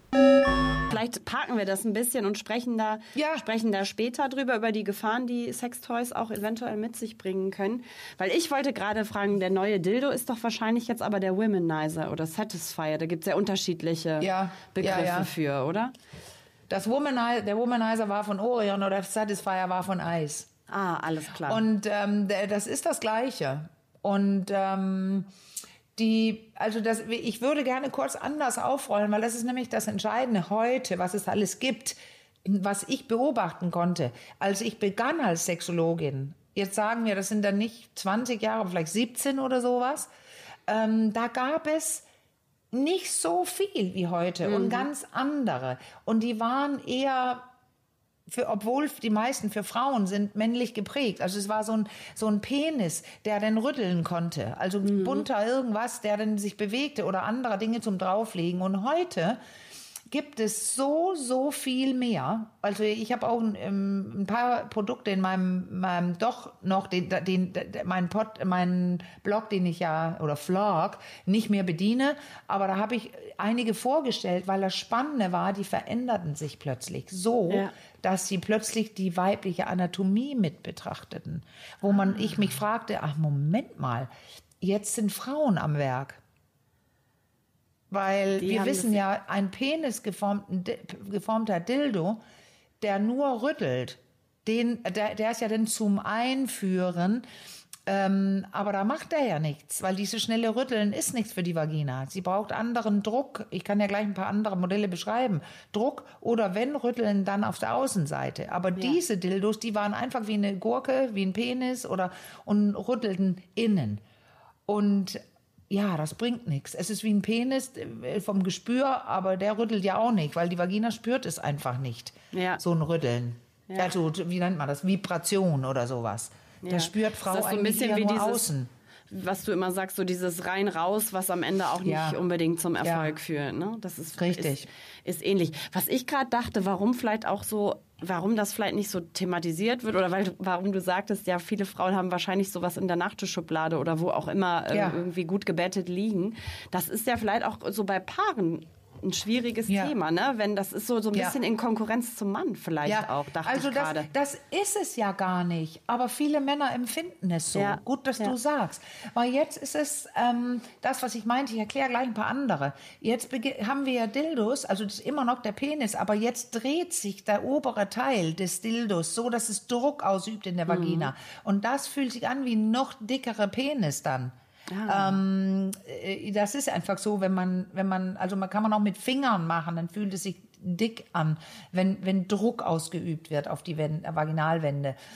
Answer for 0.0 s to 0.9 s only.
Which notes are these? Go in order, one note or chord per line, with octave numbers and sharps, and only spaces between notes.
C4 C#5
G#1 C#6 A6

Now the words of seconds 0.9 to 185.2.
vielleicht parken wir das ein bisschen und sprechen da, Ja. sprechen da später drüber, über die Gefahren, die Sextoys auch eventuell mit sich bringen können. Weil ich wollte gerade fragen, der neue Dildo ist doch wahrscheinlich jetzt aber der Womanizer oder Satisfier. Da gibt es ja unterschiedliche Begriffe für, oder? Das Womanizer, der Womanizer war von Orion oder der Satisfier war von Ice. Ah, alles klar. Und ähm, das ist das Gleiche. Und ähm, die, also das, ich würde gerne kurz anders aufrollen, weil das ist nämlich das Entscheidende heute, was es alles gibt. was ich beobachten konnte, als ich begann als Sexologin, jetzt sagen wir, das sind dann nicht 20 Jahre, vielleicht 17 oder sowas, ähm, da gab es nicht so viel wie heute mhm. und ganz andere. Und die waren eher für, obwohl die meisten für Frauen sind männlich geprägt. Also es war so ein, so ein Penis, der dann rütteln konnte. Also mhm. bunter irgendwas, der dann sich bewegte oder andere Dinge zum drauflegen. Und heute gibt es so, so viel mehr. Also ich habe auch ein, ähm, ein, paar Produkte in meinem, meinem doch noch, den, den, den, mein, Pod, mein Blog, den ich ja, oder Vlog, nicht mehr bediene. Aber da habe ich einige vorgestellt, weil das Spannende war, die veränderten sich plötzlich so, ja. dass sie plötzlich die weibliche Anatomie mit betrachteten. Wo man, ah. ich mich fragte, ach Moment mal, jetzt sind Frauen am Werk. Weil die wir wissen ja, ein Penis geformter Dildo, der nur rüttelt, den, der, der ist ja dann zum Einführen. Ähm, aber da macht er ja nichts, weil diese schnelle Rütteln ist nichts für die Vagina. Sie braucht anderen Druck. Ich kann ja gleich ein paar andere Modelle beschreiben. Druck oder wenn Rütteln, dann auf der Außenseite. Aber ja. diese Dildos, die waren einfach wie eine Gurke, wie ein Penis oder und rüttelten innen. Und ja, das bringt nichts. Es ist wie ein Penis äh, vom Gespür, aber der rüttelt ja auch nicht, weil die Vagina spürt es einfach nicht. Ja. So ein Rütteln. Ja. Also, wie nennt man das? Vibration oder sowas. Ja. Das spürt Frau das so ein bisschen wie dieses, außen. Was du immer sagst, so dieses rein raus, was am Ende auch nicht ja. unbedingt zum Erfolg führt. Ne? Das ist richtig. Ist, ist ähnlich. Was ich gerade dachte, warum vielleicht auch so warum das vielleicht nicht so thematisiert wird oder weil, warum du sagtest, ja, viele Frauen haben wahrscheinlich sowas in der Nachttischschublade oder wo auch immer äh, ja. irgendwie gut gebettet liegen. Das ist ja vielleicht auch so bei Paaren ein schwieriges ja. Thema, ne? Wenn das ist so, so ein ja. bisschen in Konkurrenz zum Mann vielleicht ja. auch, dachte also ich gerade. Das, das ist es ja gar nicht. Aber viele Männer empfinden es so. Gut, dass du sagst. Weil jetzt ist es ähm, das, was ich meinte, ich erkläre gleich ein paar andere. Jetzt haben wir ja Dildos, also das ist immer noch der Penis, aber jetzt dreht sich der obere Teil des Dildos so, dass es Druck ausübt in der Vagina. Mhm. Und das fühlt sich an wie ein noch dickere Penis dann. Ah. Ähm, äh, das ist einfach so, wenn man, wenn man, also man kann man auch mit Fingern machen, dann fühlt es sich dick an, wenn, wenn Druck ausgeübt wird auf die Wände, äh, Vaginalwände.